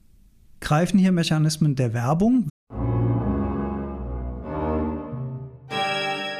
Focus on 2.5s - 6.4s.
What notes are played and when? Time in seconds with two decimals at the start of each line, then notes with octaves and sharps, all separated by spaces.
2.70 A#1 F#2
3.19 C#2 F#2
3.99 B1
4.41 D#2 D4
5.12 C3
5.71 D3 G3 A#4 G5 E6 G#6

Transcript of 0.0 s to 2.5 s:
greifen hier Mechanismen der Werbung?